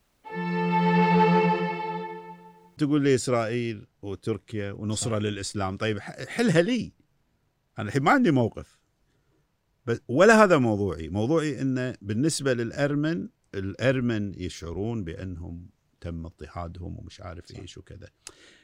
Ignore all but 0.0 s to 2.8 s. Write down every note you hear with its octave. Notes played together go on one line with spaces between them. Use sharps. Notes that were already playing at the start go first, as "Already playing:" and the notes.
F3 A4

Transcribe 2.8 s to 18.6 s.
تقول لي إسرائيل وتركيا ونصرة صح. للإسلام؟ طيب حلها لي. أنا الحين ما عندي موقف. بس ولا هذا موضوعي. موضوعي انه بالنسبة للأرمن الأرمن يشعرون بأنهم تم اضطهادهم ومش عارف إيش وكذا.